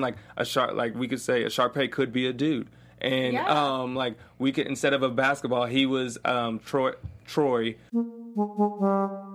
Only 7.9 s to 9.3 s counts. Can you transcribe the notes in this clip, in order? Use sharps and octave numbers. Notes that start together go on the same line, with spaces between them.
A#3
G#3
G#3
G3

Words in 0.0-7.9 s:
Like a sharp like we could say a Sharpay could be a dude. And Yeah. um like we could instead of a basketball, he was um Troy Troy